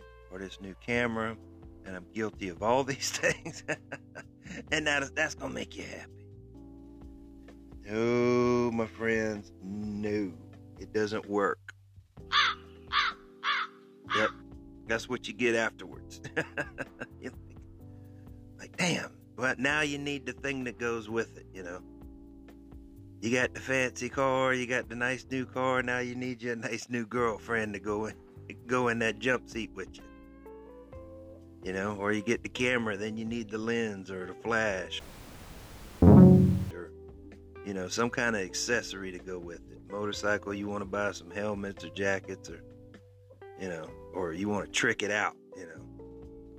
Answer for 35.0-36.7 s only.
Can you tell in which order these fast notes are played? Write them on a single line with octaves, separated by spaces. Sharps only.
F2 G#2 C#3 F#3